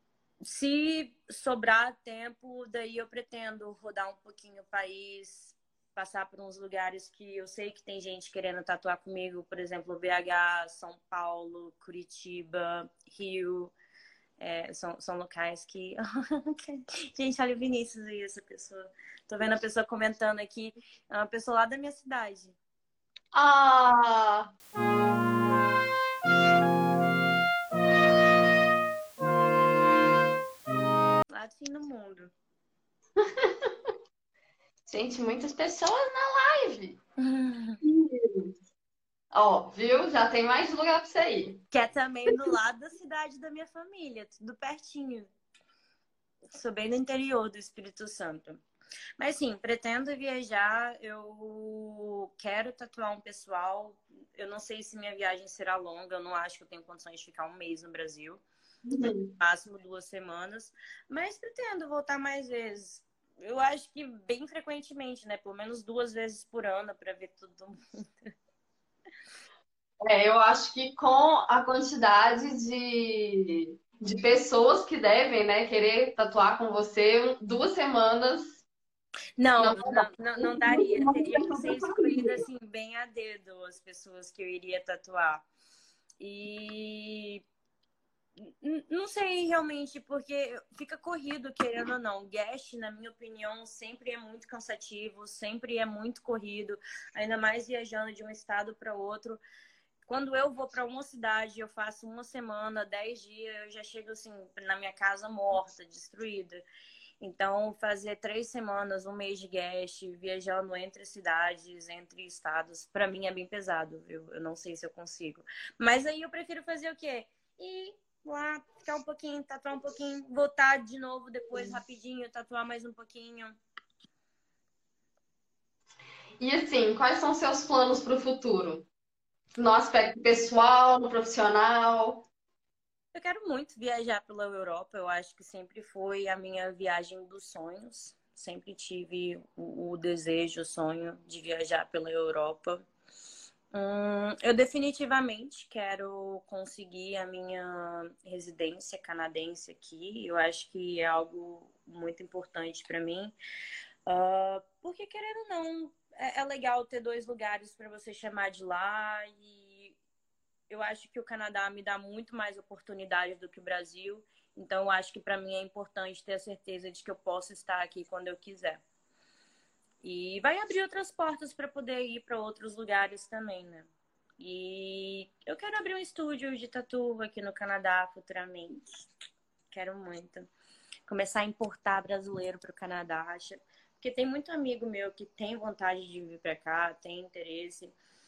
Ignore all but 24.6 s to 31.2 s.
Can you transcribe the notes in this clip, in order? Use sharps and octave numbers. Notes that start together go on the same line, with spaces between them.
A#2 G#3 F4 G#4
C5
C3 F3 A#3 F4 F5
G#5
F5
A#2 F3 A#3 F4 D#5
D#3 A#3 F4 C5
C3 G#3 D#4 D#5